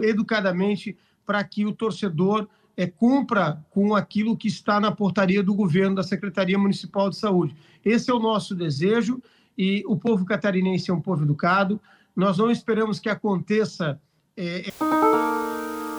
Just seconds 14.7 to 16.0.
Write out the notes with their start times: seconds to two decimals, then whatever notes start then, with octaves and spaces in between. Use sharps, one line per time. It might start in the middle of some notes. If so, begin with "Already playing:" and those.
14.81 D#4
14.91 D#4
15.02 A4
15.13 A#3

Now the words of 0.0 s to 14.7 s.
educadamente para que o torcedor é, cumpra com aquilo que está na portaria do governo da Secretaria Municipal de Saúde. Esse é o nosso desejo e o povo catarinense é um povo educado. Nós não esperamos que aconteça é,